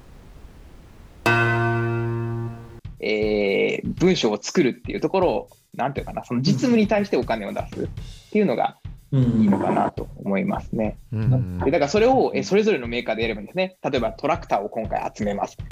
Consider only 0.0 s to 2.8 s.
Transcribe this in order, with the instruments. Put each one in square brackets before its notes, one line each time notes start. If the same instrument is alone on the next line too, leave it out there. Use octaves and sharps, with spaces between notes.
[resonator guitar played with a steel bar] A#2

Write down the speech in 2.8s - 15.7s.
えー文章を作るっていうところを、なんていうかな、その実務に対してお金を出すっていうのがうんいいのかなと思いますね。うんでだからそれをえそれぞれのメーカーでやればいいんですね。例えばトラクターを今回集めます。